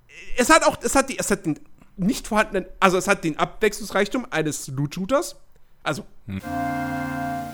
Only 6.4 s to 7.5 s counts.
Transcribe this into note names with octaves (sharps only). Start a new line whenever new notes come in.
F2 D3 A#3 D4 C5 F5